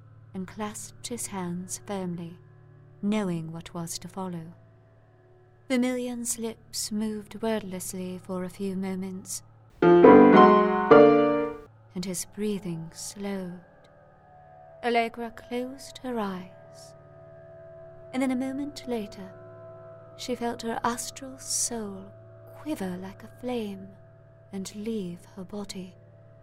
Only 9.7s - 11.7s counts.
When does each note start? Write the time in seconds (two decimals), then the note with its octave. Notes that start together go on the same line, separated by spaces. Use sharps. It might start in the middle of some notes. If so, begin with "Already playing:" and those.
9.82 F3
10.03 G2 D3 B3 C4
10.33 F#3 G#3 F#5 C6
10.90 D3 A#3 D5 F5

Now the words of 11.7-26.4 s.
and his breathing slowed. Allegra closed her eyes, and then a moment later, she felt her astral soul quiver like a flame and leave her body.